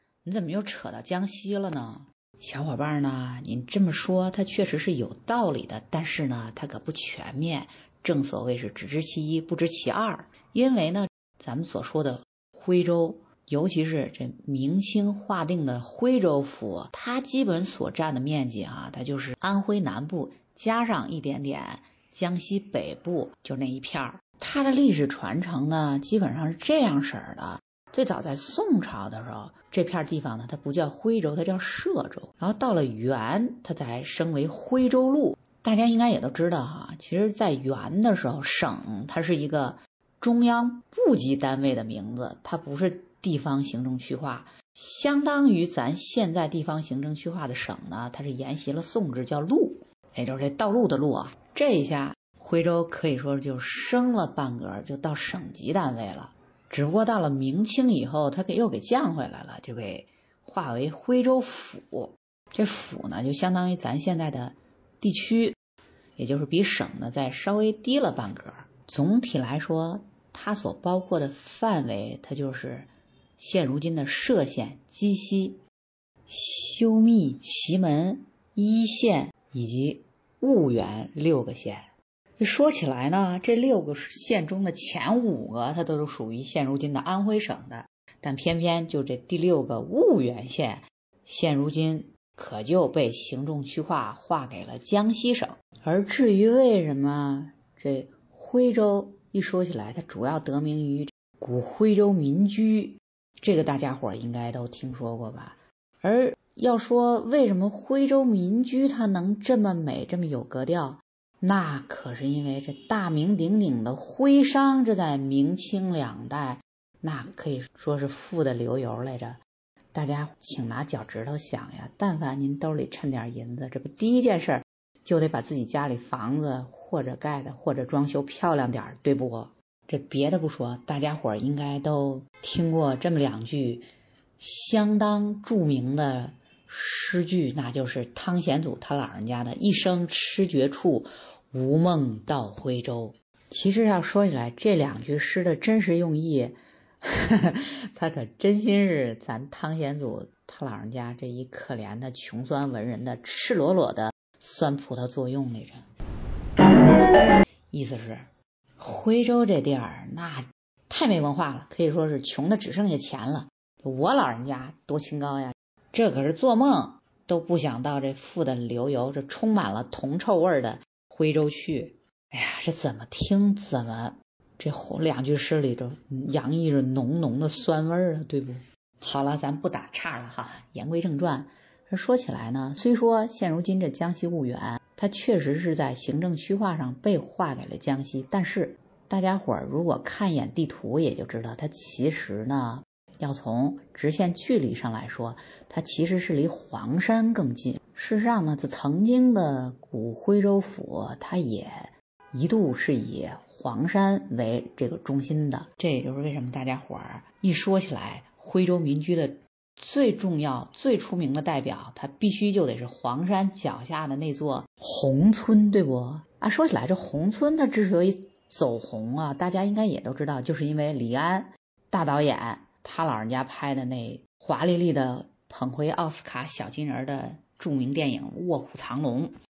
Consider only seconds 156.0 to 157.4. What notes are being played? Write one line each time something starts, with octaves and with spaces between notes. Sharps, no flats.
D3 F#3 G3 G4 A#5
D3 D#3 F#3 G#3 A3 B3
G2 D#4 A#4 B4
F#4
A3 D5 G#5
G2 C#4 F4 G#4 G#5